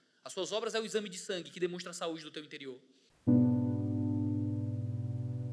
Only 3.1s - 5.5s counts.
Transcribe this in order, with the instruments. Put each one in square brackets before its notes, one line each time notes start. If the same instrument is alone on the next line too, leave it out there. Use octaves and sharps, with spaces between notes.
[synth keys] G#2 B2 B3 D4